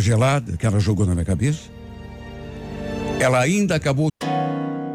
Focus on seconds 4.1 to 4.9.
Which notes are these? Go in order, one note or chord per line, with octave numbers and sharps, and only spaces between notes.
D#3 F3 F#3 B3 C#4